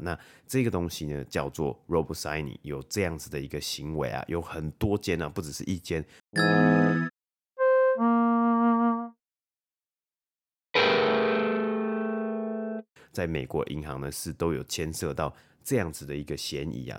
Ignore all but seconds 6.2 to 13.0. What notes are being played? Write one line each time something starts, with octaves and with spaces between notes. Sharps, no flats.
G#2 E3 B3 D#6 E6 G#6 A6
C5
A#3
A3 G4 G#4 A#4 B4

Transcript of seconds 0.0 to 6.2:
那这个东西呢叫做 robo-signing，有这样子的一个行为啊，有很多间啊，不只是一间，